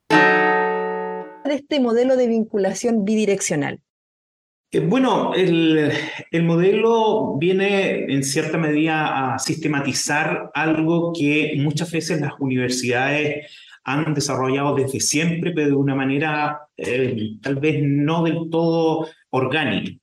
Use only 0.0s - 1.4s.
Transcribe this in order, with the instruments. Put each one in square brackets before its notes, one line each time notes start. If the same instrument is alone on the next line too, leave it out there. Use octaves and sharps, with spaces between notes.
[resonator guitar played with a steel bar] F#3 D#4 A4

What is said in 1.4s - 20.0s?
de este modelo de vinculación bidireccional? Eh, bueno, el, modelo viene en cierta medida a sistematizar algo que muchas veces las universidades han desarrollado desde siempre, pero de una manera eh, tal vez no del todo orgánica.